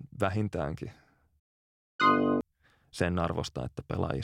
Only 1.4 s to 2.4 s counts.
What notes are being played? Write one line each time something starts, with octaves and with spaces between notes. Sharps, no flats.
G1 C6 D#6 F#6